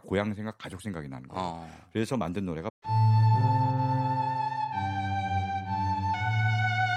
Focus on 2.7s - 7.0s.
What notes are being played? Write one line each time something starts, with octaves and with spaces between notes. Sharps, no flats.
A2 A5
C3
A5
G2 G5
F#2
G2 A5
A2 F#5